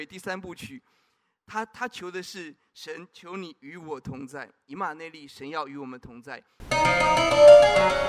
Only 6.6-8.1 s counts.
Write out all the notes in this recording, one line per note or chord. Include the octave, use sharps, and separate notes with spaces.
D#4
F3
D#4
E4
D4
F5
G#4
F#3
C#4